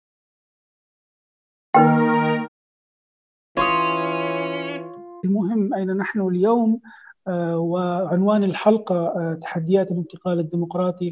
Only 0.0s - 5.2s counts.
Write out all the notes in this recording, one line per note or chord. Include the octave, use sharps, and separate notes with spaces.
D#3 A#3 D#4 A#4 B4 G5
E3 C#4 F4 C#5 C6 D#6